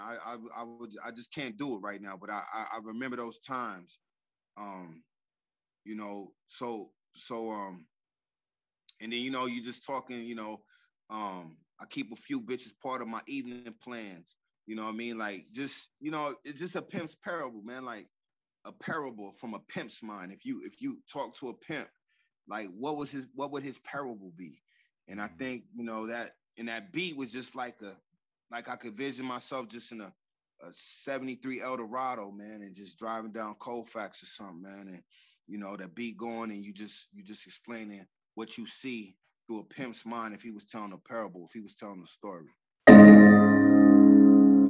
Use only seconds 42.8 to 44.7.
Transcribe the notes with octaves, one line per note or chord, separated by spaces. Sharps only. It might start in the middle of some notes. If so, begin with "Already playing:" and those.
G#2 C#3 C5 D#5 A6 A#6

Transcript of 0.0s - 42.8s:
I I, I would I just can't do it right now. But I, I I remember those times. Um, you know, so so um, and then you know you just talking. You know, um, I keep a few bitches part of my evening plans. You know what I mean? Like just you know, it's just a pimp's parable, man. Like a parable from a pimp's mind. If you if you talk to a pimp, like what was his what would his parable be? And I mm-hmm. think you know that and that beat was just like a like I could vision myself just in a a 73 Eldorado, man, and just driving down Colfax or something, man. And you know, that beat going and you just you just explaining what you see through a pimp's mind if he was telling a parable, if he was telling a story.